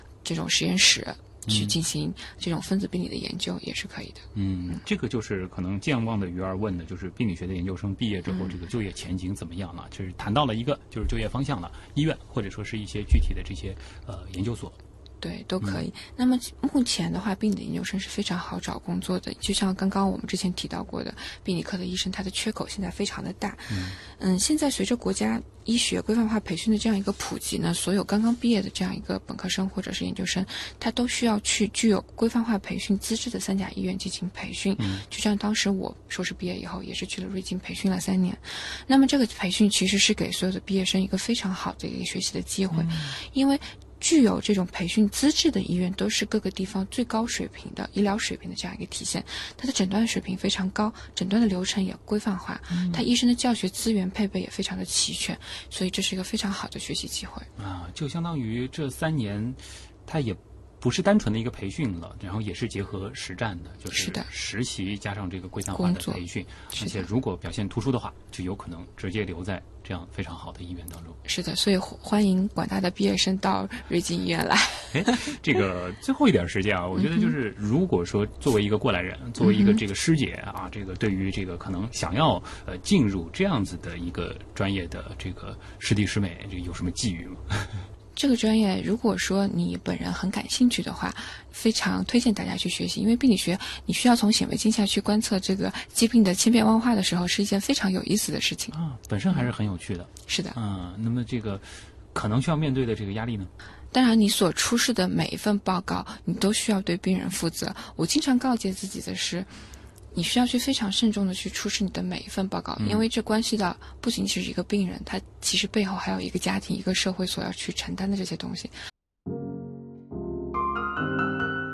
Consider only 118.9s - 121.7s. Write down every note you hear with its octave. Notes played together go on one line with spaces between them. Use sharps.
F#2 C#3 F#3 A#3
C#2 C3 F3 G#3
C6 D6
D#6 F6
G2 D#3 G3 C4 E6 F#6
E6 F#6
E6 F#6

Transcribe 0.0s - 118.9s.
这种实验室。去进行这种分子病理的研究也是可以的。嗯，这个就是可能健忘的鱼儿问的，就是病理学的研究生毕业之后，这个就业前景怎么样了？就是谈到了一个就是就业方向了，医院或者说是一些具体的这些呃研究所。对，都可以。那么目前的话，病理研究生是非常好找工作的。就像刚刚我们之前提到过的，病理科的医生，他的缺口现在非常的大。嗯，嗯，现在随着国家医学规范化培训的这样一个普及呢，所有刚刚毕业的这样一个本科生或者是研究生，他都需要去具有规范化培训资质的三甲医院进行培训。嗯，就像当时我硕士毕业以后，也是去了瑞金培训了三年。那么这个培训其实是给所有的毕业生一个非常好的一个学习的机会，因为。具有这种培训资质的医院，都是各个地方最高水平的医疗水平的这样一个体现。它的诊断水平非常高，诊断的流程也规范化，它医生的教学资源配备也非常的齐全，所以这是一个非常好的学习机会啊！就相当于这三年，它也。不是单纯的一个培训了，然后也是结合实战的，就是实习加上这个规范化的培训，而且如果表现突出的话，就有可能直接留在这样非常好的医院当中。是的，所以欢迎广大的毕业生到瑞金医院来。哎，这个最后一点时间啊， 我觉得就是如果说作为一个过来人，作为一个这个师姐啊，这个对于这个可能想要呃进入这样子的一个专业的这个师弟师妹，这个有什么寄语吗？这个专业，如果说你本人很感兴趣的话，非常推荐大家去学习。因为病理学，你需要从显微镜下去观测这个疾病的千变万化的时候，是一件非常有意思的事情啊。本身还是很有趣的。是的。嗯，那么这个可能需要面对的这个压力呢？当然，你所出示的每一份报告，你都需要对病人负责。我经常告诫自己的是。你需要去非常慎重的去出示你的每一份报告，因为这关系到不仅仅是一个病人，他其实背后还有一个家庭、一个社会所要去承担的这些东西，